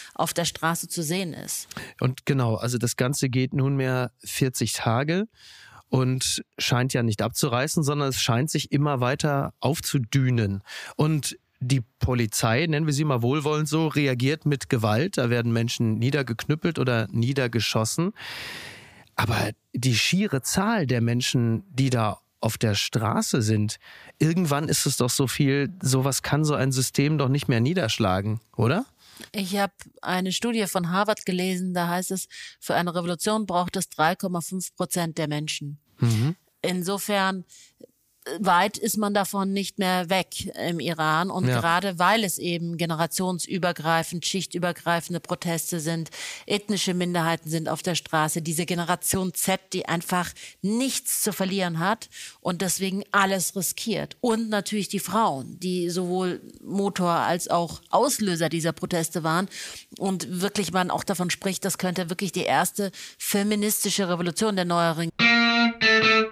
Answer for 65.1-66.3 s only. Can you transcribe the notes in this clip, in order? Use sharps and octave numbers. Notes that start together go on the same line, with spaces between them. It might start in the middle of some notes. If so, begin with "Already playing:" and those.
A#3
A3
A3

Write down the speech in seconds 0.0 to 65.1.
auf der Straße zu sehen ist. Und genau, also das Ganze geht nunmehr 40 Tage und scheint ja nicht abzureißen, sondern es scheint sich immer weiter aufzudünen. Und die Polizei, nennen wir sie mal wohlwollend so, reagiert mit Gewalt. Da werden Menschen niedergeknüppelt oder niedergeschossen. Aber die schiere Zahl der Menschen, die da auf der Straße sind, irgendwann ist es doch so viel, sowas kann so ein System doch nicht mehr niederschlagen, oder? Ich habe eine Studie von Harvard gelesen, da heißt es, für eine Revolution braucht es 3,5 Prozent der Menschen. Mhm. Insofern weit ist man davon nicht mehr weg im Iran. Und ja. gerade weil es eben generationsübergreifend, schichtübergreifende Proteste sind, ethnische Minderheiten sind auf der Straße, diese Generation Z, die einfach nichts zu verlieren hat und deswegen alles riskiert. Und natürlich die Frauen, die sowohl Motor als auch Auslöser dieser Proteste waren. Und wirklich man auch davon spricht, das könnte wirklich die erste feministische Revolution der neueren